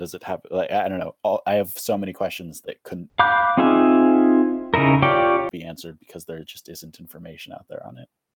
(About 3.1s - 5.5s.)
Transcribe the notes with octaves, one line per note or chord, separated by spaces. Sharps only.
F5 B5 D6 F#6 G6
C4 D#4 F4 G#4 E5
C#3 D#4 E4 A#4
F4 G4 C#5 D5 G5